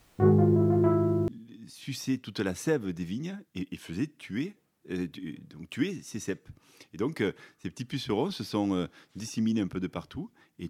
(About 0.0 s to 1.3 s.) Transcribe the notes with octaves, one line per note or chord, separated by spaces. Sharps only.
G#2 D#3 G#3 F#4
F4
E4
F4
E4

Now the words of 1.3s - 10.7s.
suçait toute la sève des vignes et, faisait tuer euh, donc tuer ces cèpes. Et donc, euh, ces petits pucerons se sont euh, disséminés un peu de partout, et